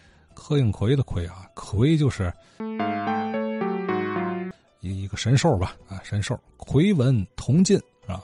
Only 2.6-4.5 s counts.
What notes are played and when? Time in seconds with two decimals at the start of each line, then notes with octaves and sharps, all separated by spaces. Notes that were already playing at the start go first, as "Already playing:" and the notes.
Already playing: A3
2.79 G#2 F5
3.07 A3 G5
3.34 A3 C#5
3.61 F#3 G4
3.89 G#2 F#4
4.16 F#3 F4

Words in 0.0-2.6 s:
柯应魁的魁啊，魁就是